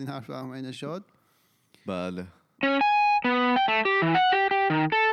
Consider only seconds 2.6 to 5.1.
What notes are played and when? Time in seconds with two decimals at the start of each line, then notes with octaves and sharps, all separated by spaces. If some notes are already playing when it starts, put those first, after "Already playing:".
2.63 C#4
2.81 G#5
3.24 B3
3.56 G5
3.68 A3
3.85 G4
4.02 E3
4.15 F#5
4.32 G4
4.51 G4
4.70 D#3
4.92 A4